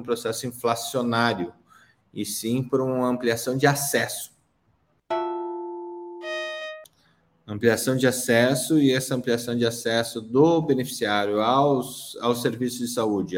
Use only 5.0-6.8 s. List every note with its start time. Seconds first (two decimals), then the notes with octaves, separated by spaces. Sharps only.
5.10 F4 F#4 E5 A5
6.23 D#5